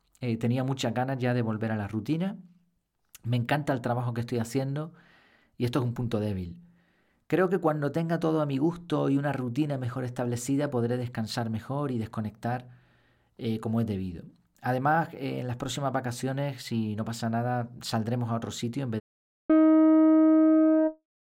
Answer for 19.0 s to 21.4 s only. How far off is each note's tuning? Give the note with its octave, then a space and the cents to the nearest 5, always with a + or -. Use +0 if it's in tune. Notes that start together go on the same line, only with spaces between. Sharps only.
D#4 +20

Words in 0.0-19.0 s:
Eh, tenía muchas ganas ya de volver a la rutina. Me encanta el trabajo que estoy haciendo y esto es un punto débil. Creo que cuando tenga todo a mi gusto y una rutina mejor establecida podré descansar mejor y desconectar eh, como es debido. Además, en las próximas vacaciones, si no pasa nada, saldremos a otro sitio en vez